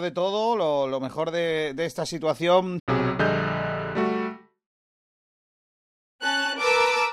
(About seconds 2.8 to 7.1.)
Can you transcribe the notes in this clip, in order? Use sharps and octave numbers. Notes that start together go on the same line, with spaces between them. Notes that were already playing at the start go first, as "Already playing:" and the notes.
B1 C3 F#3 G#4
A#1 D3 G3 G#4 D#5 G6
G3 A3 F#4
C#4 A5 F#6
A#4 B4 A5 D6 E6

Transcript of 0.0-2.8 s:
de todo, lo, lo mejor de, esta situación,